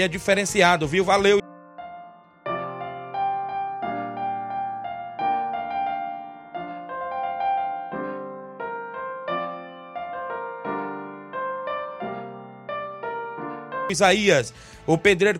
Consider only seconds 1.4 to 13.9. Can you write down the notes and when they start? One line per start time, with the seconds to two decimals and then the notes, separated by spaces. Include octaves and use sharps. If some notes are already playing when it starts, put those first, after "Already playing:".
Already playing: F3 D4 F4
1.78 F5
2.46 C3 F3 C4 F4 D5
2.81 F5
3.14 G5
3.49 G5
3.82 A#2 G3 D4 F5
4.17 G5
4.50 G5
4.84 F5
5.19 D3 A#3 D4 F4 G5
5.53 F5
5.70 G5
5.86 F5
6.55 F3 D4 F4 F5
6.89 C5
7.01 F5
7.11 G5
7.23 F5
7.40 G5
7.57 F5
7.91 D3 G3 C4 C5
8.60 A#4
8.94 C5
9.28 F3 C4 F4 D5
9.96 F5
10.13 C5
10.30 A#4
10.64 D3 G3 D4 F4 A#4
11.33 C5
11.67 D5
12.00 C3 G3 A#3 F5
12.69 D5
13.03 A#4
13.38 D3 A#3 D4 F4
13.72 C5